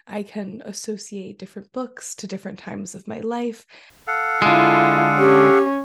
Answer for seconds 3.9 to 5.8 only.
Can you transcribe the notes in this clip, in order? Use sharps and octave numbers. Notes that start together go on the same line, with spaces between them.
A4 F5 F#5
D3 G#3 E4 F4
C#4 G4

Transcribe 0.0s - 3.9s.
I can associate different books to different times of my life,